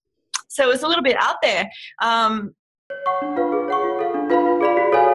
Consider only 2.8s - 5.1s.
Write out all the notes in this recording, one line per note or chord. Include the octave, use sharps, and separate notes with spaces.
C#5
F#5 C#6
D4
F4 B4 F5
G#4
C#5 F#5 C#6
F4
A4 F5
D4
F4 B4 F5 B5
F4
G#4 D5 F5 B5
F#4
A4 C#5 F5 G#5